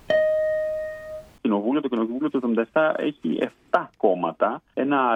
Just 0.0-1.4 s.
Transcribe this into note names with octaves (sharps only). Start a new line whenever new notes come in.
D#5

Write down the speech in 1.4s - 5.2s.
κοινοβούλιο. Το κοινοβούλιο του 1977 έχει 7 κόμματα. Ένα